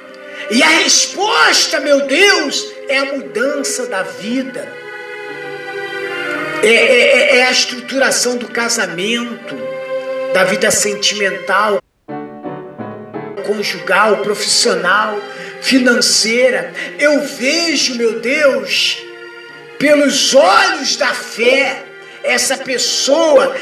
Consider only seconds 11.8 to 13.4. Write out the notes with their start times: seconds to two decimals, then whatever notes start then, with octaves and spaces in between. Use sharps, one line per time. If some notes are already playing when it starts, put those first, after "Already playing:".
12.08 D3 A3 D4 F#4
12.43 D3 F#3 B3 D4 F#4
12.78 A2 G#3 B3 F#4 B4
13.13 D3 F#3 A3 E4 G#4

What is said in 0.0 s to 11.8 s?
E a resposta, meu Deus, é a mudança da vida, é, é, é, é a estruturação do casamento, da vida sentimental,